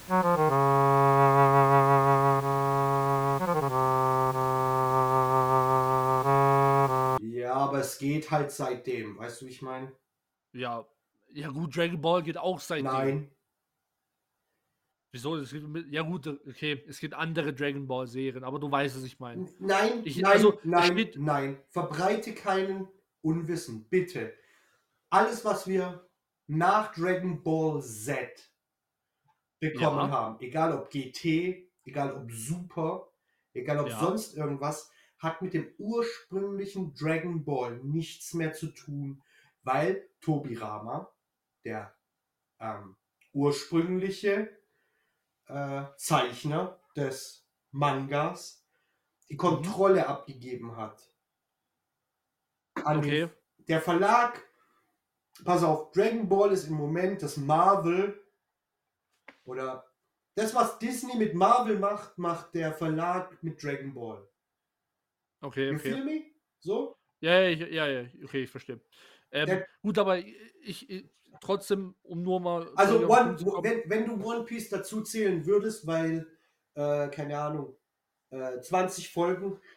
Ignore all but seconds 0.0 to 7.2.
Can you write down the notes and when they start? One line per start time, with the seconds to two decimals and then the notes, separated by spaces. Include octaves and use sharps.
0.10 F#3
0.23 F3
0.36 D#3
0.50 C#3
2.41 C#3
3.40 F#3
3.47 F3
3.54 D#3
3.61 C#3
3.69 C3
4.33 C3
6.23 C#3
6.87 C3